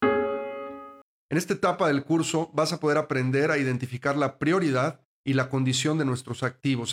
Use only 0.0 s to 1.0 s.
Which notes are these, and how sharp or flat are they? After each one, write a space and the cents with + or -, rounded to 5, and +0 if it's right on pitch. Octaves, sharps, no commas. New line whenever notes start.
C#4 +0 G#4 +0